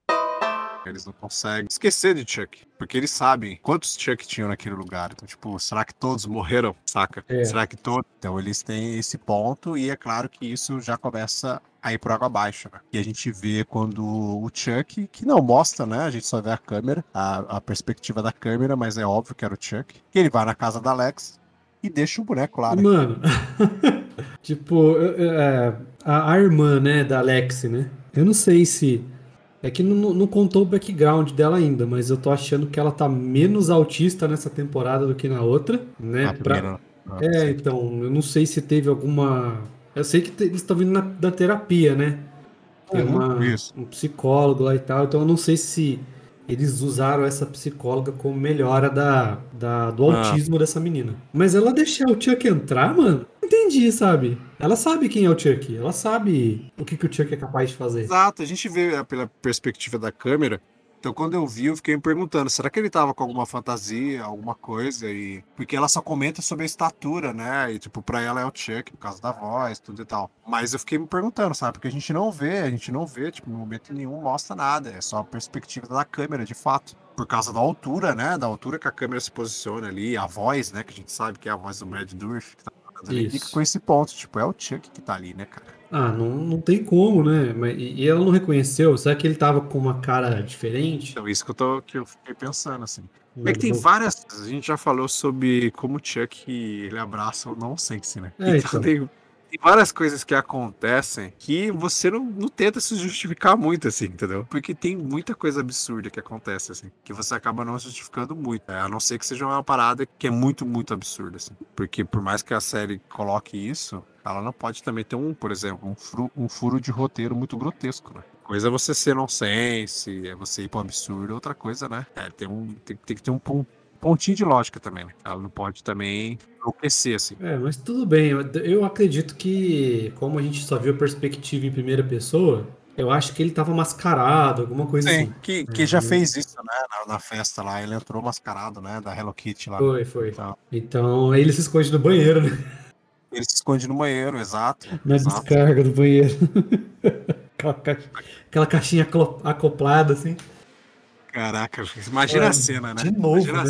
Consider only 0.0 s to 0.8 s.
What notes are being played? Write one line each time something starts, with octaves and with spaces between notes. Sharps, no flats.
E4 B4 C5 D#5
A3 G4 C5 E5 A5